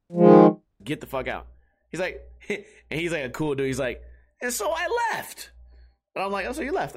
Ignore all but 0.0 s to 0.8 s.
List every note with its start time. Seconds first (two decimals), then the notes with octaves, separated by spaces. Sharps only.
0.13 F3
0.16 G#3
0.20 D#3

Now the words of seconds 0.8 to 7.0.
Get the fuck out." He's like, and he's like a cool dude. He's like, and so I left. And I'm like, oh, so you left?